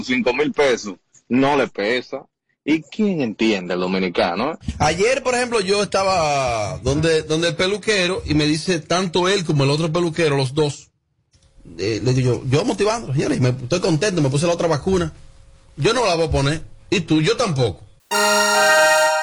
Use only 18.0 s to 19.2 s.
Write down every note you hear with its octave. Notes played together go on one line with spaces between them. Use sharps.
G#3 A#5 F6
D#5 G5